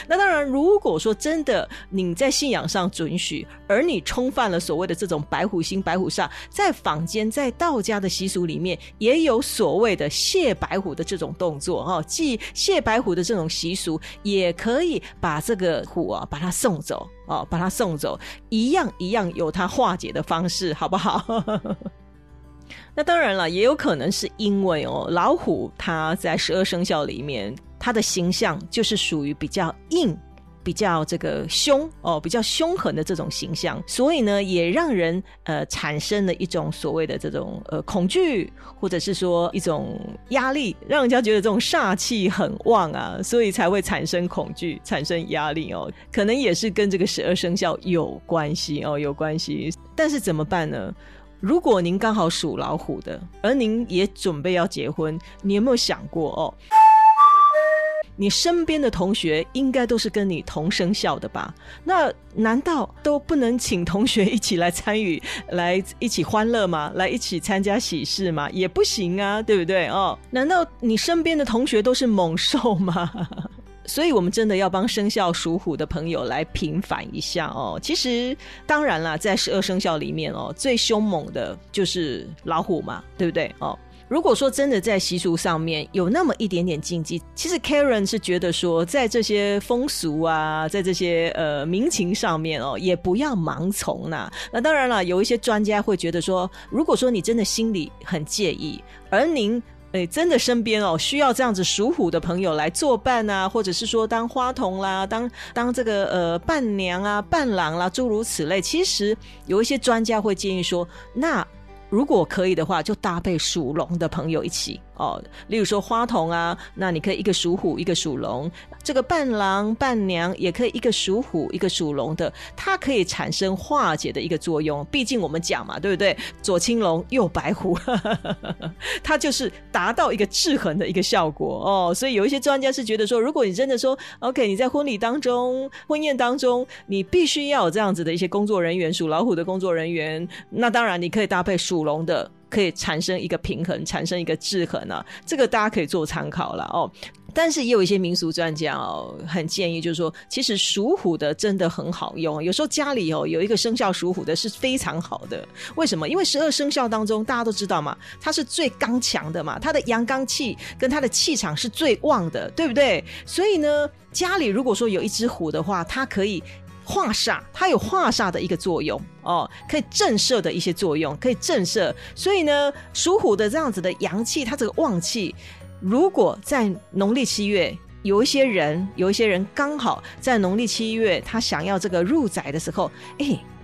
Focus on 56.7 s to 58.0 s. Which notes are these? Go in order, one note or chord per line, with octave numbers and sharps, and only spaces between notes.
A5
D6
D#5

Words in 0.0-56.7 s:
那当然，如果说真的你在信仰上准许，而你冲犯了所谓的这种白虎星、白虎煞，在坊间在道家的习俗里面，也有所所谓的谢白虎的这种动作哈，祭谢白虎的这种习俗，也可以把这个虎啊把它送走。哦，把它送走，一样一样有它化解的方式，好不好？那当然了，也有可能是因为哦，老虎它在十二生肖里面，它的形象就是属于比较硬、比较这个凶哦，比较凶狠的这种形象，所以呢，也让人呃产生了一种所谓的这种呃恐惧，或者是说一种压力，让人家觉得这种煞气很旺啊，所以才会产生恐惧，产生压力哦，可能也是跟这个十二生肖有关系哦，有关系。但是怎么办呢？如果您刚好属老虎的，而您也准备要结婚，你有没有想过哦？